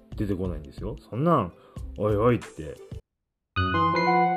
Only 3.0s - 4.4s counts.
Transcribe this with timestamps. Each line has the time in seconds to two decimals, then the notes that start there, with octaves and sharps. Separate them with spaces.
3.56 F#2 D#6 F#6
3.74 E3 C6
3.94 F3 B4 C7
4.07 F#5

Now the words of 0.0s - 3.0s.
出てこないんですよ。そんなん、おいおいって